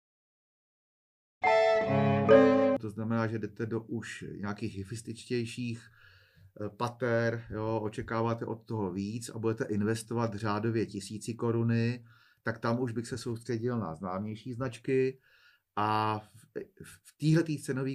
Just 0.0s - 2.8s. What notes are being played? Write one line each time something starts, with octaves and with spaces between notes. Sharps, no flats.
A4 E5 F#5 A5
G#2 C#3
C4 A4 C#5 D5